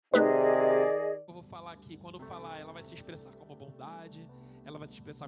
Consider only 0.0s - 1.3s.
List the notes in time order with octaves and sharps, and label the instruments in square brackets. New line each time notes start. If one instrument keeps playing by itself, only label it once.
[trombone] C3 [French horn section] D#3 D5 [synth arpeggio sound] A3 D#4 B4 [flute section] G#4 D#5